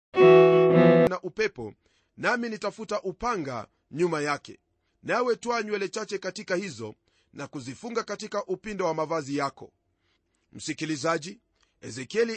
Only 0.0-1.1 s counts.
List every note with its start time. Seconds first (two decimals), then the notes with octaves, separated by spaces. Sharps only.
0.15 E3 F#4
0.71 E3 F3 B3